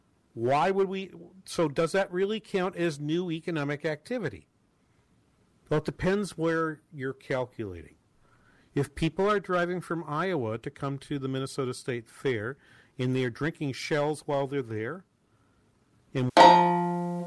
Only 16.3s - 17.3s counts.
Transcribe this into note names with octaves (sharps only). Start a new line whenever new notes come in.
F3 A#5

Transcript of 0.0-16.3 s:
why would we? So, does that really count as new economic activity? Well, it depends where you're calculating. If people are driving from Iowa to come to the Minnesota State Fair and they're drinking Schells while they're there, and